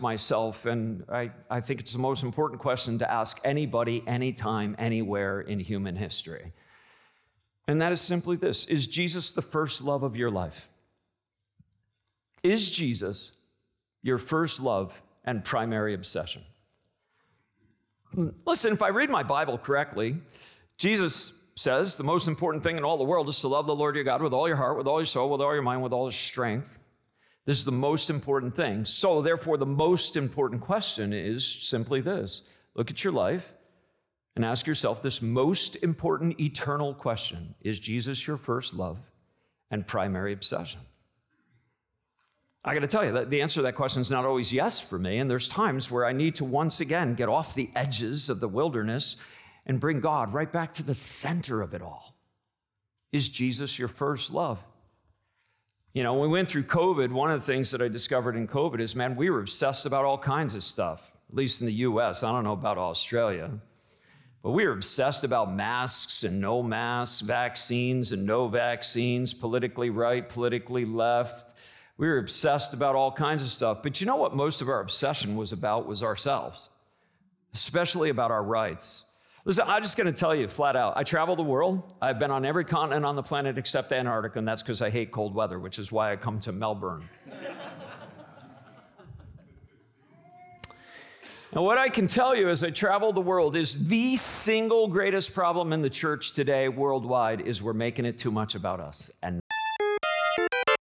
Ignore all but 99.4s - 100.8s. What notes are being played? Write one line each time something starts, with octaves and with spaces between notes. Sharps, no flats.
A5
G#4
D#5 F5
F4 A4
B4 G5
A4 C5 D5 C6 E6 F6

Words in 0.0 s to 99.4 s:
myself, and I, I think it's the most important question to ask anybody, anytime, anywhere in human history. And that is simply this Is Jesus the first love of your life? Is Jesus your first love and primary obsession. Listen, if I read my Bible correctly, Jesus says the most important thing in all the world is to love the Lord your God with all your heart, with all your soul, with all your mind, with all your strength. This is the most important thing. So, therefore, the most important question is simply this look at your life and ask yourself this most important eternal question Is Jesus your first love and primary obsession? I got to tell you that the answer to that question is not always yes for me. And there's times where I need to once again get off the edges of the wilderness and bring God right back to the center of it all. Is Jesus your first love? You know, when we went through COVID, one of the things that I discovered in COVID is, man, we were obsessed about all kinds of stuff, at least in the US. I don't know about Australia. But we were obsessed about masks and no masks, vaccines and no vaccines, politically right, politically left, we were obsessed about all kinds of stuff. But you know what most of our obsession was about was ourselves, especially about our rights. Listen, I'm just going to tell you flat out. I travel the world. I've been on every continent on the planet except Antarctica, and that's because I hate cold weather, which is why I come to Melbourne. And what I can tell you as I travel the world is the single greatest problem in the church today worldwide is we're making it too much about us and